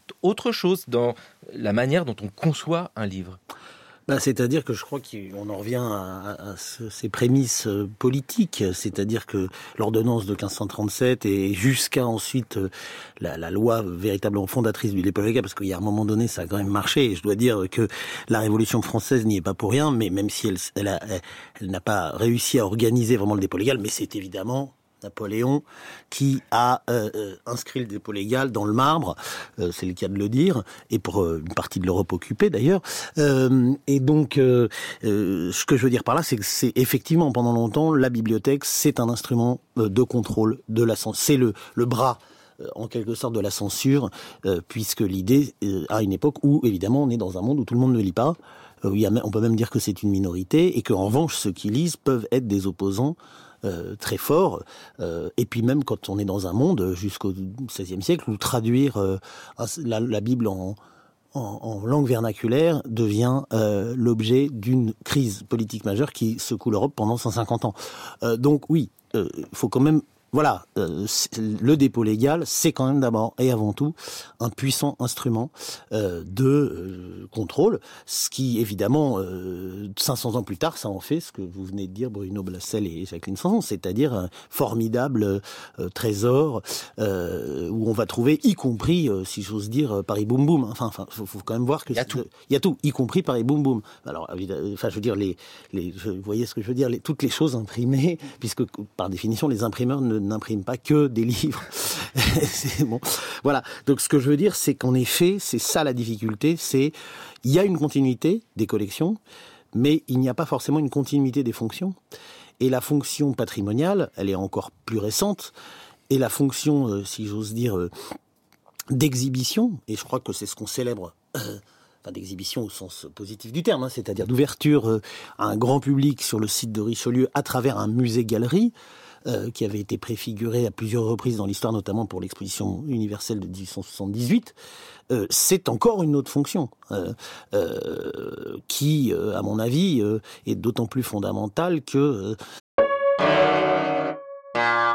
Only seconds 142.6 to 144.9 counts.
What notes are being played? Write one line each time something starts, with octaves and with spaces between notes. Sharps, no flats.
C#5
F#2 D3 D#3
A#2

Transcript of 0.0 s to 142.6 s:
autre chose dans la manière dont on conçoit un livre. Ben, c'est-à-dire que je crois qu'on en revient à, ces prémices euh, politiques, c'est-à-dire que l'ordonnance de 1537 et jusqu'à ensuite euh, la, loi véritablement fondatrice du dépôt légal, parce qu'il y a un moment donné, ça a quand même marché, et je dois dire que la Révolution française n'y est pas pour rien, mais même si elle, elle n'a pas réussi à organiser vraiment le dépôt légal, mais c'est évidemment Napoléon, qui a euh, inscrit le dépôt légal dans le marbre, euh, c'est le cas de le dire, et pour euh, une partie de l'Europe occupée d'ailleurs. et donc, ce que je veux dire par là, c'est que c'est effectivement pendant longtemps la bibliothèque, c'est un instrument de contrôle de la c'est le, bras en quelque sorte de la censure, puisque l'idée à une époque où évidemment on est dans un monde où tout le monde ne lit pas, où on peut même dire que c'est une minorité, et qu'en revanche ceux qui lisent peuvent être des opposants euh, très fort. Euh, et puis même quand on est dans un monde jusqu'au XVIe siècle où traduire euh, la, la, Bible en, en, en, langue vernaculaire devient euh, l'objet d'une crise politique majeure qui secoue l'Europe pendant 150 ans. Euh, donc oui, il faut quand même voilà, euh, le dépôt légal, c'est quand même d'abord et avant tout un puissant instrument euh, de euh, contrôle, ce qui évidemment, 500 ans plus tard, ça en fait ce que vous venez de dire Bruno Blassel et Jacqueline Sanson, c'est-à-dire un formidable trésor où on va trouver, y compris, si j'ose dire, Paris Boom Boom. Enfin, enfin, faut, faut quand même voir que il y a tout, il y a tout, y compris Paris Boom Boom. Alors, enfin, je veux dire les, les, vous voyez ce que je veux dire, les, toutes les choses imprimées, puisque par définition, les imprimeurs ne n'imprime pas que des livres. bon, voilà. Donc ce que je veux dire, c'est qu'en effet, c'est ça la difficulté, c'est il y a une continuité des collections, mais il n'y a pas forcément une continuité des fonctions. Et la fonction patrimoniale, elle est encore plus récente, et la fonction, euh, si j'ose dire, euh, d'exhibition, et je crois que c'est ce qu'on célèbre, euh, enfin d'exhibition au sens positif du terme, hein, c'est-à-dire d'ouverture à un grand public sur le site de Richelieu à travers un musée-galerie, euh, qui avait été préfiguré à plusieurs reprises dans l'histoire, notamment pour l'exposition universelle de 1878, euh, c'est encore une autre fonction euh, euh qui, à mon avis, est d'autant plus fondamentale que